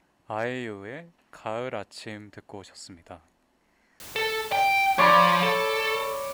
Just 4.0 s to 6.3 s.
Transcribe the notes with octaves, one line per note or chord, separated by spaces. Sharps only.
A4
G5
F3 C#5 D5 B5
A4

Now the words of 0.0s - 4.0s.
아이유의 가을 아침 듣고 오셨습니다.